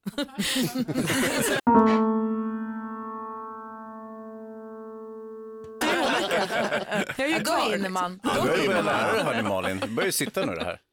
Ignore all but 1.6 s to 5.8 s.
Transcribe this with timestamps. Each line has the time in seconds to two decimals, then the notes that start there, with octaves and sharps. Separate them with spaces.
1.67 A#3
1.75 A3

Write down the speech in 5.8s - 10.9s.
Jag är ju Ja, då kvar. hinner man. Du Då börjar ju hinner börja man. lära dig här nu Malin, du börjar ju sitta nu det här.